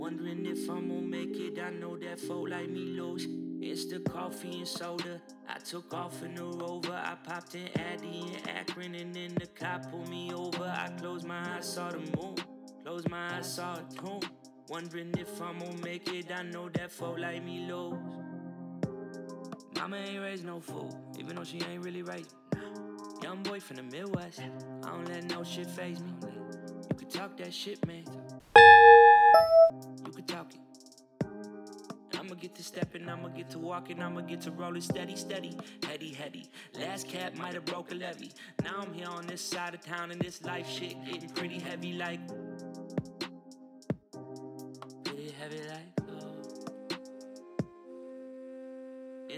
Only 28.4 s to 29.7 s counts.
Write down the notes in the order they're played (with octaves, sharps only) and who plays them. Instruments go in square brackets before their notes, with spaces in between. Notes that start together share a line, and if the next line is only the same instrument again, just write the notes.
[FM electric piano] A#4 [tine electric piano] G#5 A6
[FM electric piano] E5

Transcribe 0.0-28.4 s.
Wondering if I'm gonna make it. I know that folk like me lose. It's the coffee and soda. I took off in the rover. I popped in Addy in Akron, and then the cop pulled me over. I closed my eyes, saw the moon. Closed my eyes, saw a tomb. Wondering if I'm gonna make it. I know that folk like me lose. Mama ain't raised no fool, even though she ain't really raised me. Young boy from the Midwest, I don't let no shit phase me. You could talk that shit, man.